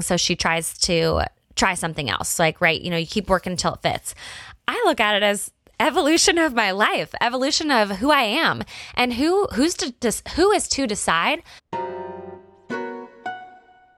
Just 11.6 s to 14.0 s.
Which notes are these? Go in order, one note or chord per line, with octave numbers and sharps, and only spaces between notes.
F#2 F3 G3 A#5
B3 F#4 A#4 C#5
F#5